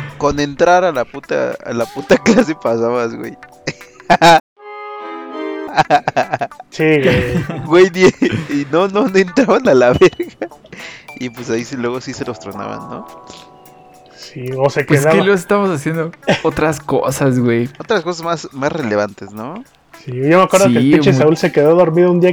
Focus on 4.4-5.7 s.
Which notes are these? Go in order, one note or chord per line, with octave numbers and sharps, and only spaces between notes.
G#4 C#5 C6
C4 E4
D#4 G4 A4 C6